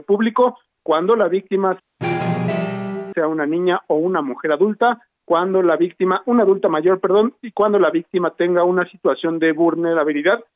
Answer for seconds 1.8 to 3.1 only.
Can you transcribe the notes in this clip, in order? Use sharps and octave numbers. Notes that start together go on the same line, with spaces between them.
B2 E3 F4 G#4 G5
B2 F3 G3 G#4
G3 G4 E5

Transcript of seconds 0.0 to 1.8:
público, cuando la víctima